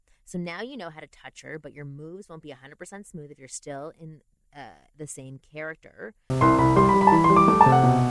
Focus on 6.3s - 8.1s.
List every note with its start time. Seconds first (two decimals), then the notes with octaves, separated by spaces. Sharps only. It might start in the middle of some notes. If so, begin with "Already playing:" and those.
Already playing: C3
6.41 C2 C6
6.58 C2 B5
6.76 G3 C6
6.89 B5
6.94 G3
7.01 B5
7.07 A5
7.12 E3 B5
7.24 C6
7.30 G3
7.36 D6
7.48 A3 D6
7.61 A5
7.66 C3
7.72 F#5
7.83 B2